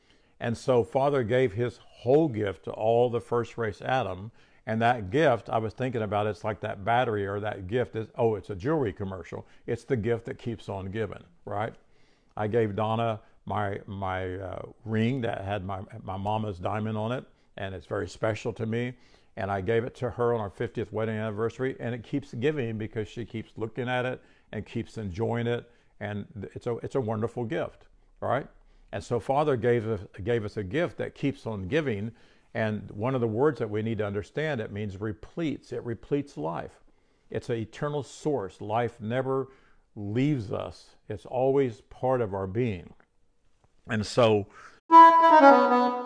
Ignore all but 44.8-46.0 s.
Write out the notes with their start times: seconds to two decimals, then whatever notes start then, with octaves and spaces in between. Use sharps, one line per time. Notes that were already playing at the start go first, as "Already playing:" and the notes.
44.92 E4
45.21 E4
45.31 D#4
45.41 C#4
45.50 B3
45.69 B3